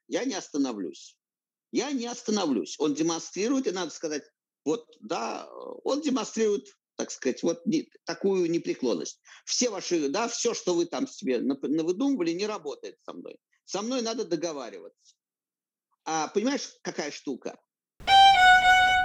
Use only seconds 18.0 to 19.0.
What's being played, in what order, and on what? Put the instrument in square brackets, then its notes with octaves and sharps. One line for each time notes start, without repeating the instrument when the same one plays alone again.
[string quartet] G5
F#5
F#5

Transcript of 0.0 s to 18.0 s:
Я не остановлюсь. Я не остановлюсь. Он демонстрирует, и надо сказать, вот, да, он демонстрирует, так сказать, вот не, такую непреклонность. Все ваши, да, все, что вы там себе навыдумывали, не работает со мной. Со мной надо договариваться. А понимаешь, какая штука?